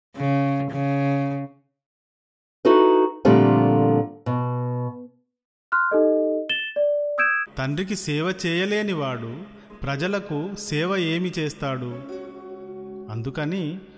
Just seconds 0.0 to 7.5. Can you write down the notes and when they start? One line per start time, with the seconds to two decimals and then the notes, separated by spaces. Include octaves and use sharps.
0.16 C#3
0.71 C#3
2.65 D#4 E4 F#4 A4 B4
3.25 A#2 D3 F3 G3 A3 C4
4.26 B2
5.72 C6 F6 F#6
5.91 D#4 G4 A4 D#5
6.49 A6 E7 G7
6.76 D5
7.18 D#6 E6 G6 G#6 D7 E7